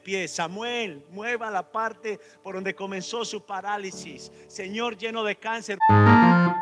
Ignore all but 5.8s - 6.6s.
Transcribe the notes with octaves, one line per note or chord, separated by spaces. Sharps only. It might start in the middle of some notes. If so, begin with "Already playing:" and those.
Already playing: A5
G#2
A#3
F3